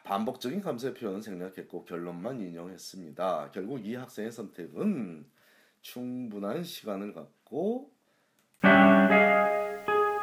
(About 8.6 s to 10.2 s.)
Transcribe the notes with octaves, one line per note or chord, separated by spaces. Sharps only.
G3 C#4 D4 F#4 G4 E5
G#4 D#5 F5
G#4